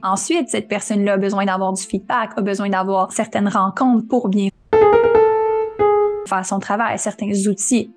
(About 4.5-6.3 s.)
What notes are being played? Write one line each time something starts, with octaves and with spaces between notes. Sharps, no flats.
A4
G#4
A#4
A#4
A4
G#4